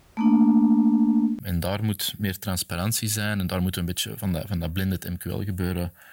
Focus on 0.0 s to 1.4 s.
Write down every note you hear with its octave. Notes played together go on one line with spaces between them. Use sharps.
A3 A#3 D4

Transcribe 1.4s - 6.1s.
En daar moet meer transparantie zijn en daar moet een beetje van dat, van dat blended MQL gebeuren